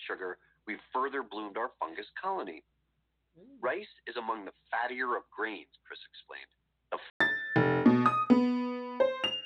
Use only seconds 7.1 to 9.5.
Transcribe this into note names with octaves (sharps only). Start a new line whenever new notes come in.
A6
F1
B2
D#6
B3
C5
F7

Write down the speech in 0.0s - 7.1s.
sugar, we further bloomed our fungus colony. Rice is among the fattier of grains, Chris explained. The